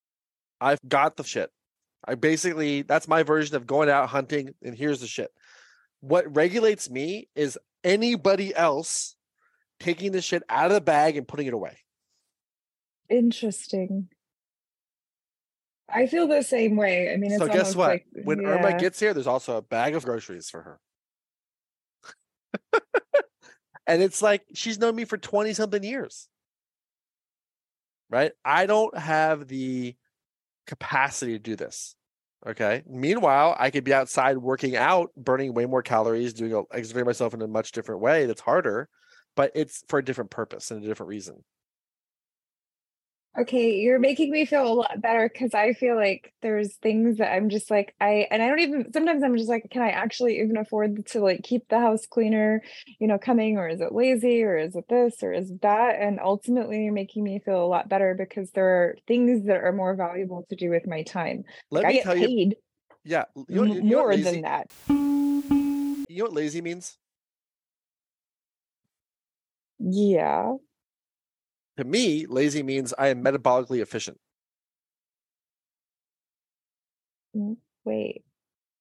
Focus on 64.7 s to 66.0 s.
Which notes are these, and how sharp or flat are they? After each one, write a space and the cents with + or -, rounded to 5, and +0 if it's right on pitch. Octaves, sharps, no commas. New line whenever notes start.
C#4 +45
C#4 +40